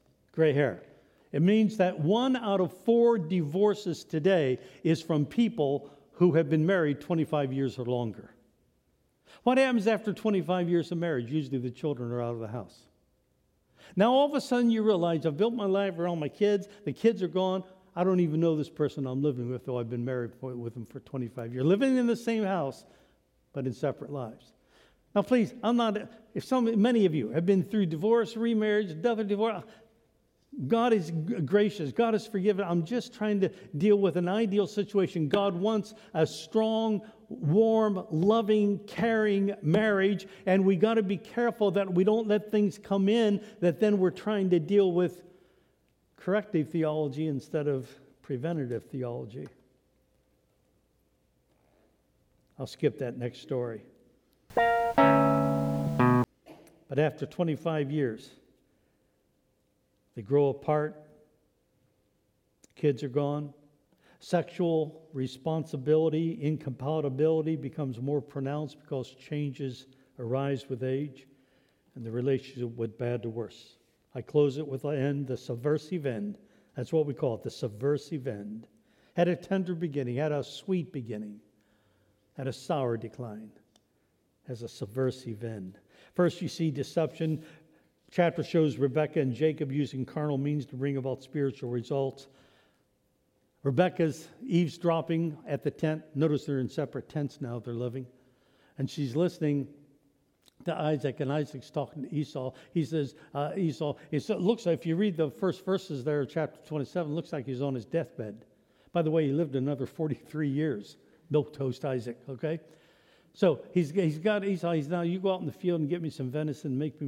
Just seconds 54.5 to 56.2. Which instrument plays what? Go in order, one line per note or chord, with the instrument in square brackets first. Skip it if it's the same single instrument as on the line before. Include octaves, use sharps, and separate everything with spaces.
[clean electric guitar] A#4 F5
[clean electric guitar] D2 B4 E5 [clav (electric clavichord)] C#4 A#5
[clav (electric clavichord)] B2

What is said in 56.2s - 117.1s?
But after 25 years, they grow apart, kids are gone. Sexual responsibility, incompatibility becomes more pronounced because changes arise with age, and the relationship went bad to worse. I close it with the end, the subversive end. That's what we call it, the subversive end. Had a tender beginning, had a sweet beginning, had a sour decline, has a subversive end. First, you see deception. Chapter shows Rebecca and Jacob using carnal means to bring about spiritual results. Rebecca's eavesdropping at the tent. Notice they're in separate tents now, they're living. And she's listening to Isaac, and Isaac's talking to Esau. He says, uh, Esau, it looks like, if you read the first verses there, chapter 27, looks like he's on his deathbed. By the way, he lived another 43 years. Milk toast Isaac, okay? So he's, he's got Esau. He's now, you go out in the field and get me some venison, make me